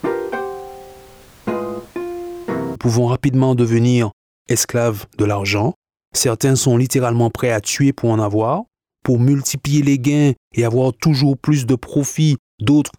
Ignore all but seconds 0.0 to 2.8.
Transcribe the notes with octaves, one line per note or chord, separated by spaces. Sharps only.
D4 F4 G4 A#4 B4
G4 C5 F#5 G5
A2 G#3 F4 G#4 B4
F4
F#2 C3 E3 F#3 A#3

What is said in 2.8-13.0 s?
pouvons rapidement devenir esclaves de l'argent, Certains sont littéralement prêts à tuer pour en avoir, pour multiplier les gains et avoir toujours plus de profits. D'autres